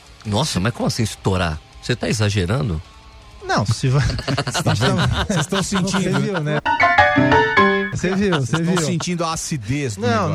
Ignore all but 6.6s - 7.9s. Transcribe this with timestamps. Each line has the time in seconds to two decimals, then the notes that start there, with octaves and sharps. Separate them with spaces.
6.66 A5 A#5 F#6
6.80 F5 C6 A6 B6 C#7
6.98 D5 F#5 G#5 G#6 A#6 C7
7.16 C3 D4
7.32 A4 A#5 F#6 A6
7.57 G3 C6 G#6 C#7